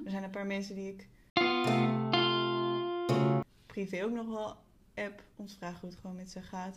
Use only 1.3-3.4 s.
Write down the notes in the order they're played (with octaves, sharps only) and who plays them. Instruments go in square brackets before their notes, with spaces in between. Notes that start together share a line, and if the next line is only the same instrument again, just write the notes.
[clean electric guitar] B3 F4
[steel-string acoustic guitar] C3 A3
[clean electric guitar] F4
[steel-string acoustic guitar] C#3 F#3 A3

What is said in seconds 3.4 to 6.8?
privé ook nog wel app om te vragen hoe het gewoon met ze gaat.